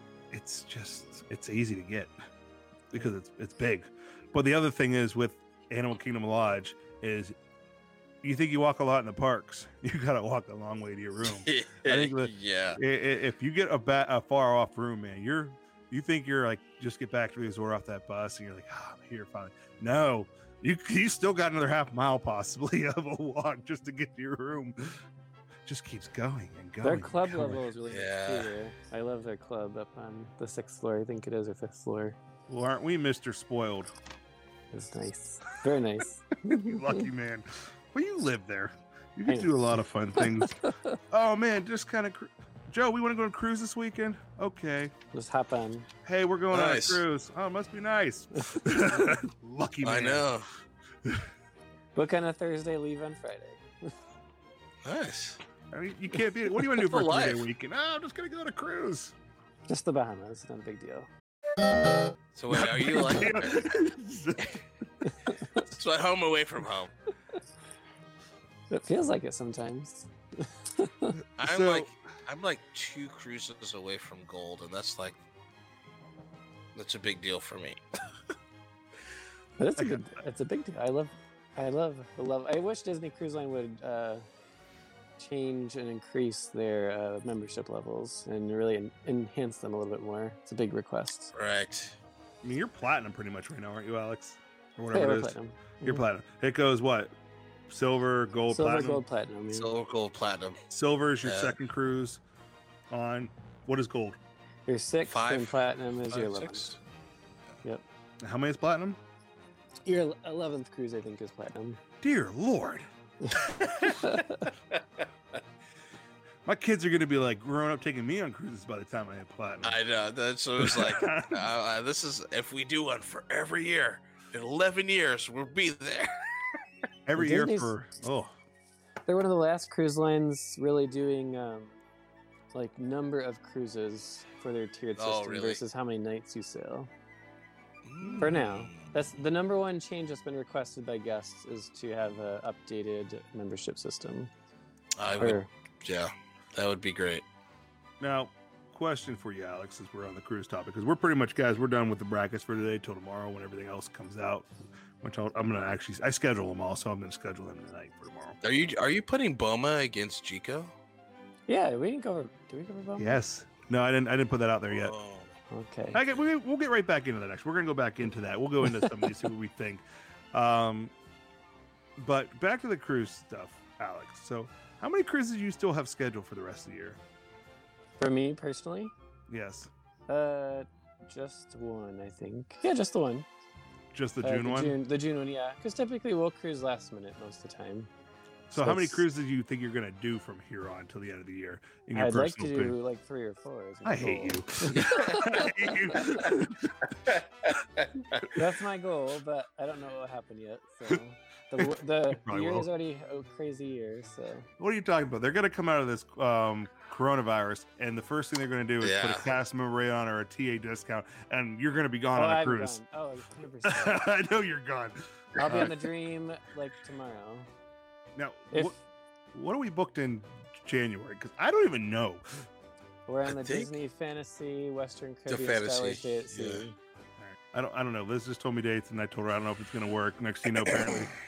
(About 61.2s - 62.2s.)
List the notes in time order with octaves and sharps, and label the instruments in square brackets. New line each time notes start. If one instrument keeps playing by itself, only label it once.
[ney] D5
[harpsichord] G3 C4 [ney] D#5
[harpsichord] D#2
C#3 E3 C4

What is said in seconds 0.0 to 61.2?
it's just it's easy to get because it's it's big. But the other thing is with Animal Kingdom Lodge is you think you walk a lot in the parks, you gotta walk a long way to your room. I think that- yeah. If you get a, ba- a far off room, man, you're you think you're like just get back to the resort off that bus, and you're like, ah, I'm here finally. No, you you still got another half mile possibly of a walk just to get to your room. Just keeps going and going. Their club level is really nice too. I love their club up on the sixth floor. I think it is or fifth floor. Well, aren't we, Mister Spoiled? It's nice. Very nice. you Lucky man. Well, you live there. You can do a lot of fun things. oh man, just kind of. Cru- Joe, we want to go on a cruise this weekend. Okay. Just hop on. Hey, we're going Nice. on a cruise. Oh, it must be nice. Lucky man. I know. Book on a Thursday, leave on Friday. Nice. I mean, you can't be. What do you want to do for a For three day weekend? Oh, I'm just gonna go on a cruise. Just the Bahamas, not a big deal.